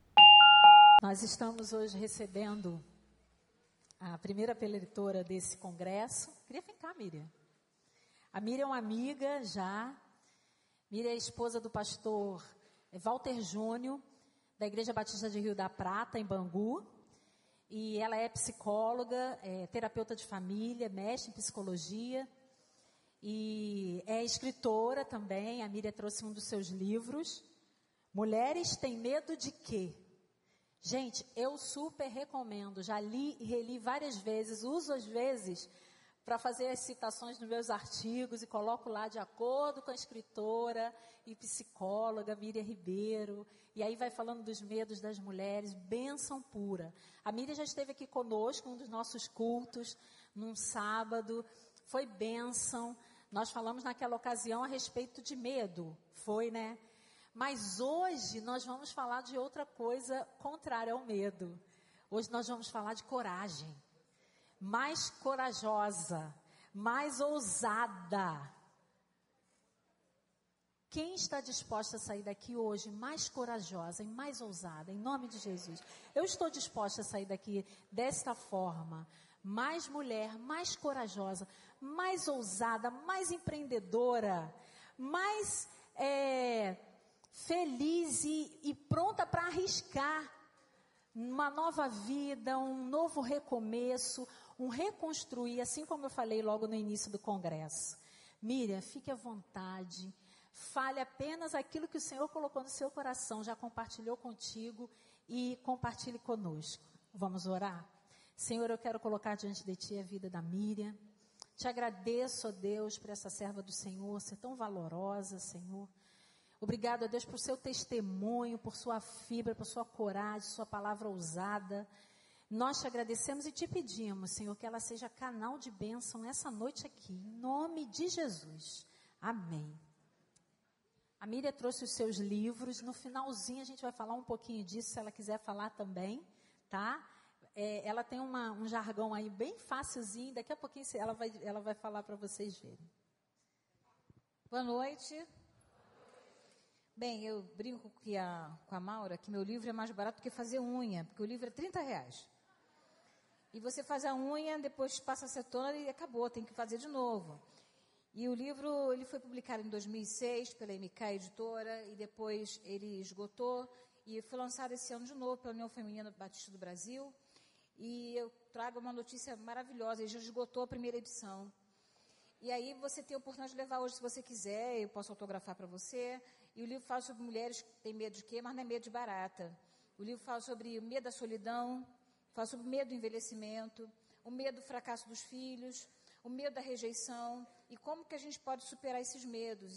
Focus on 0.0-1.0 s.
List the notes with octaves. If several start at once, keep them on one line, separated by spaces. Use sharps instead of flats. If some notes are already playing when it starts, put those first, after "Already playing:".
G#5 F7
F6
G#5